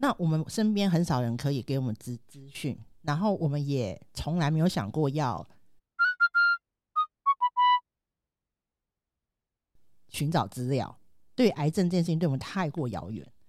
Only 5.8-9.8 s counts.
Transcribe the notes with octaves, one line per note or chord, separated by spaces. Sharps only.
F6
F#6
F6
F6
D#6
C#6
B5
B5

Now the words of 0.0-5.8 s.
那我们身边很少人可以给我们资资讯，然后我们也从来没有想过要